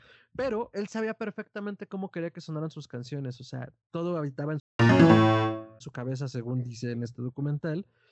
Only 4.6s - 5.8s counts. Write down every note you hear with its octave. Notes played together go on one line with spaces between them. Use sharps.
A#2
F#2
E3
A2